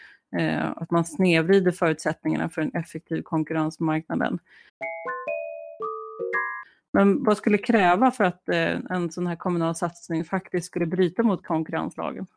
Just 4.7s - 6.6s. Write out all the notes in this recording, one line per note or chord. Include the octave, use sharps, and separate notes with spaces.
E5 G#5 C7 C#7
B4 C6 F#6 A6
D5 E5 D#7
A4 D6 D#6
F#4 A#4 C5
B5 C6 D6 G#6 A#6 C7